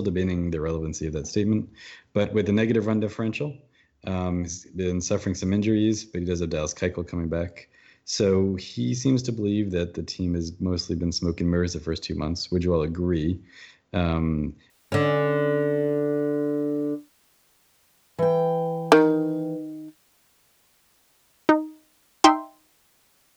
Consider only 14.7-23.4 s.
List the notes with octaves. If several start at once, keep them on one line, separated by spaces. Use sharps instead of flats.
D3 C#4
E3 G5
D#3
D#4
D#4 E5 G5 C6